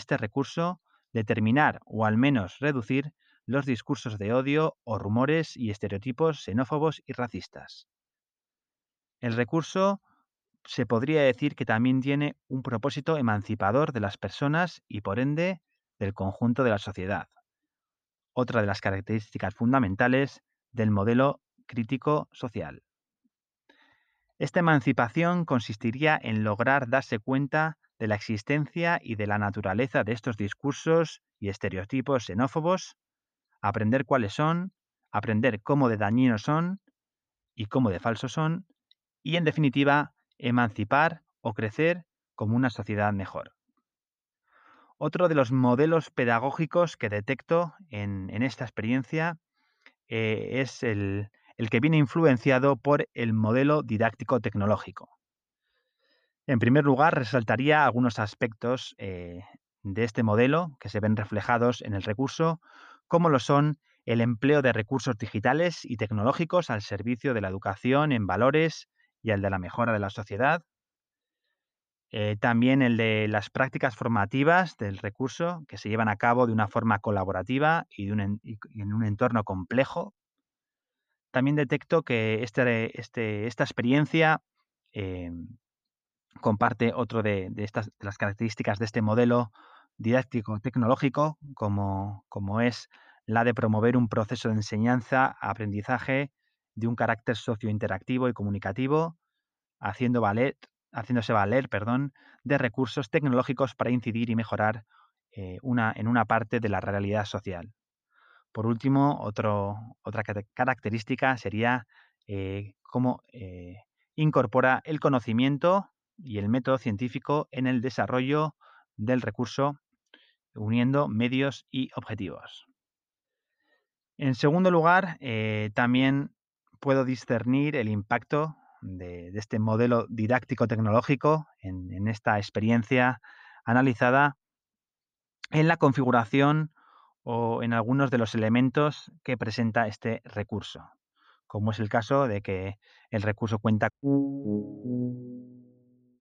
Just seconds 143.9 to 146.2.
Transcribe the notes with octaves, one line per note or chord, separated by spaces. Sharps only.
C#3
G#2
B2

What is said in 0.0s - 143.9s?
este recurso determinar o al menos reducir los discursos de odio o rumores y estereotipos xenófobos y racistas. El recurso se podría decir que también tiene un propósito emancipador de las personas y por ende del conjunto de la sociedad. Otra de las características fundamentales del modelo crítico social. Esta emancipación consistiría en lograr darse cuenta de la existencia y de la naturaleza de estos discursos y estereotipos xenófobos, aprender cuáles son, aprender cómo de dañinos son y cómo de falsos son, y en definitiva, emancipar o crecer como una sociedad mejor. Otro de los modelos pedagógicos que detecto en, esta experiencia eh, es el que viene influenciado por el modelo didáctico tecnológico. En primer lugar, resaltaría algunos aspectos eh, de este modelo que se ven reflejados en el recurso, como lo son el empleo de recursos digitales y tecnológicos al servicio de la educación en valores y el de la mejora de la sociedad. Eh, también el de las prácticas formativas del recurso que se llevan a cabo de una forma colaborativa y, en un entorno complejo. También detecto que este, este, esta experiencia em, comparte otro de, estas, las características de este modelo didáctico tecnológico, como, como es la de promover un proceso de enseñanza, aprendizaje de un carácter sociointeractivo y comunicativo, haciendo valer, haciéndose valer perdón, de recursos tecnológicos para incidir y mejorar eh, una, en una parte de la realidad social. Por último, otra característica sería eh, cómo eh, incorpora el conocimiento y el método científico en el desarrollo del recurso uniendo medios y objetivos. En segundo lugar, también puedo discernir el impacto de, este modelo didáctico tecnológico en, esta experiencia analizada en la configuración o en algunos de los elementos que presenta este recurso, como es el caso de que el recurso cuenta